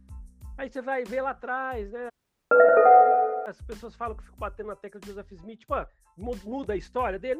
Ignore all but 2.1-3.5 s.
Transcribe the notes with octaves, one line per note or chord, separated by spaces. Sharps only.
B4
E5
C5
A4
F#5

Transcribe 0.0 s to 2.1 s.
Aí você vai ver lá atrás, né?